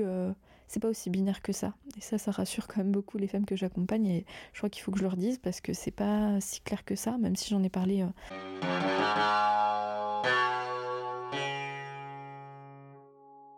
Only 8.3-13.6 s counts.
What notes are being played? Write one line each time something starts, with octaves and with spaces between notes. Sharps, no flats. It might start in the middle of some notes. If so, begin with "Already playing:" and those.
Already playing: F#2
F2
F#2
G#2
G#2
B2
C#3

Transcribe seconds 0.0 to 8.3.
Euh, c'est pas aussi binaire que ça. Et ça, ça rassure quand même beaucoup les femmes que j'accompagne. Et je crois qu'il faut que je leur dise parce que c'est pas si clair que ça, même si j'en ai parlé